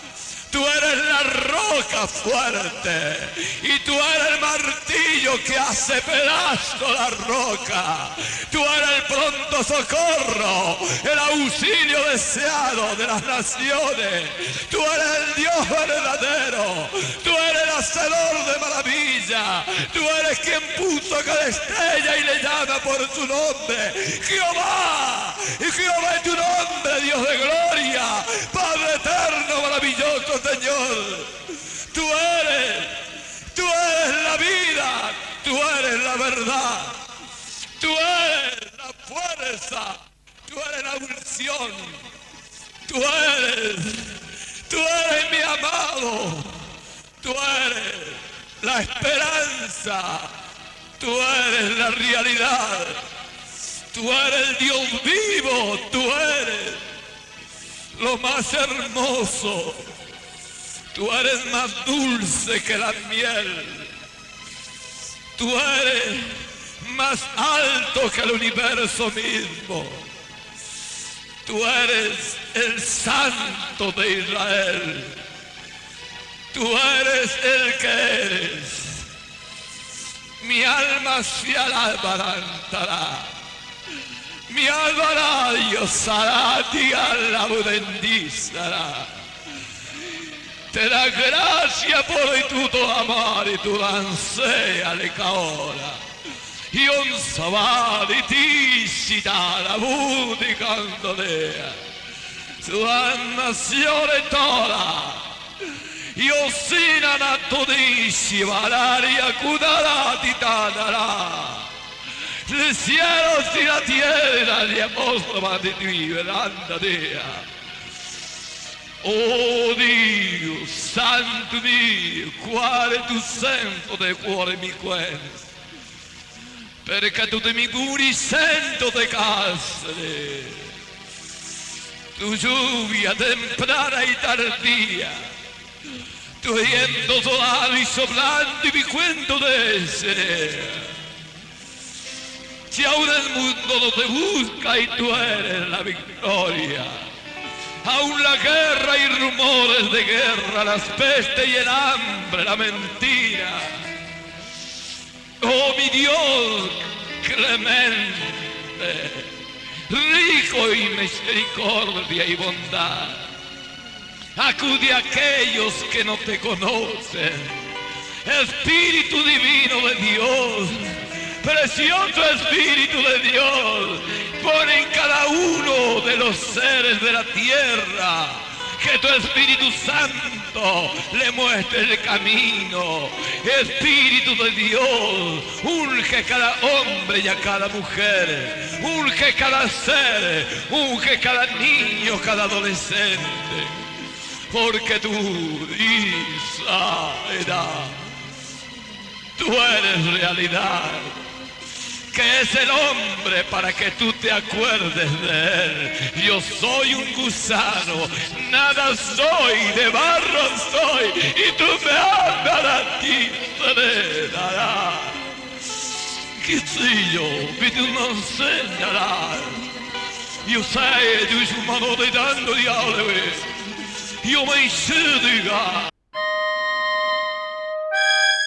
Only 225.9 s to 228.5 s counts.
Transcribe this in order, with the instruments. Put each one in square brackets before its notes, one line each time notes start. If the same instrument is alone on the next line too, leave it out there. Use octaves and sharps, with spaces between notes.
[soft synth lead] D#5 [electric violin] C6 A#6
[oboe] G5 [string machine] G#6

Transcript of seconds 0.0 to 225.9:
Tú eres la roca fuerte y tú eres el martillo que hace pedazo la roca. Tú eres el pronto socorro, el auxilio deseado de las naciones. Tú eres el Dios verdadero. Tú eres el hacedor de maravilla. Tú eres quien puso cada estrella y le llama por su nombre. Jehová. Y Jehová es tu nombre, Dios de gloria. Padre eterno, maravilloso Señor. Tú eres, tú eres la vida, tú eres la verdad, tú eres la fuerza, tú eres la unción, tú eres, tú eres mi amado, tú eres la esperanza, tú eres la realidad, tú eres el Dios vivo, tú eres lo más hermoso. Tú eres más dulce que la miel. Tú eres más alto que el universo mismo. Tú eres el santo de Israel. Tú eres el que eres. Mi alma se alabará. Mi alma hará, ti la bendizará. Te da gracia por tu tu ansea le caola. Io non so di ti si dà la buti candolea. Sua nazione tola. Io sina nattodissima, l'aria cudarà ti darà. Los cielos y la tierra le di ti, veranda dea. Oh Dio, santo Dio, quale tu sento del cuore mi questo. perché tu mi curi sento de castre. Tu lluvia temprana y tardía, tu viento suave y soplando y mi cuento de ser. Si ahora el mundo no te busca y tú eres la victoria. Aún la guerra y rumores de guerra, las pestes y el hambre, la mentira. Oh mi Dios clemente, rico y misericordia y bondad. Acude a aquellos que no te conocen. Espíritu divino de Dios precioso Espíritu de Dios, pone en cada uno de los seres de la tierra. Que tu Espíritu Santo le muestre el camino. Espíritu de Dios, unge cada hombre y a cada mujer. Unge cada ser, unge cada niño, cada adolescente. Porque tú, Isa, tú eres realidad que es el hombre para que tú te acuerdes de él. Yo soy un gusano, nada soy, de barro soy, y tú me amas a ti. Que yo, me tú no enseñarás. Yo sé, du som man de dando di alle. Yo me hice